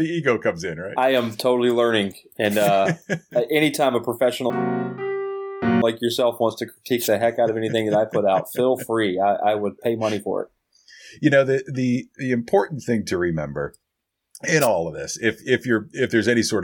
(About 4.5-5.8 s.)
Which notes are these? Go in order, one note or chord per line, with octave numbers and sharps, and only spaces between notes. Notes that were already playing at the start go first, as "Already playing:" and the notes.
Already playing: C3 F#3 A#3 F#4
G4
A#2 F#3 A#3